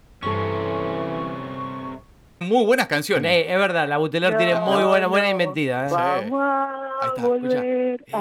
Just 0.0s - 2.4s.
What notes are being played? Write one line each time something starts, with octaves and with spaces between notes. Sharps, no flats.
G2 C3 E3 A3 C#4 A4 C#6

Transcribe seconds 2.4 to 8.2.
muy buenas canciones. Eh, es verdad, la Buteler tiene muy buena, buena no, inventiva. ¿eh? Sí. Vamos a está, volver escucha.